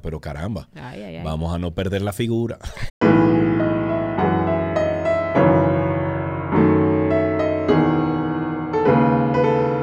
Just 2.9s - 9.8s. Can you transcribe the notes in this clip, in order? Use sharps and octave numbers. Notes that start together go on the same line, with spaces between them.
B1 A2 E3 G#3 B4
D#5
E5
F#2 E3 G#3 F#5
E5
D#5
E5
G#1 F#2 C#3 E3 C#5
F#2 D#3 F#3 A3
E5
D#5
E1 E2 D#3 G#4
A4
D#2 C#3 G#3 B4
B4
A4